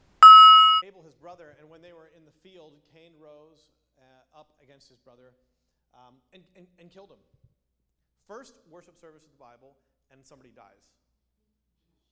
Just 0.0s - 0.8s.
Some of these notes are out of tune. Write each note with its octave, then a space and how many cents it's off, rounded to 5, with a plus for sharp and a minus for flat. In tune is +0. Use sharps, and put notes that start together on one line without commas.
E6 -40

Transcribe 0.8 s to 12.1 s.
Abel, his brother, and when they were in the field, Cain rose uh, up against his brother um, and, and, and killed him. First worship service of the Bible, and somebody dies.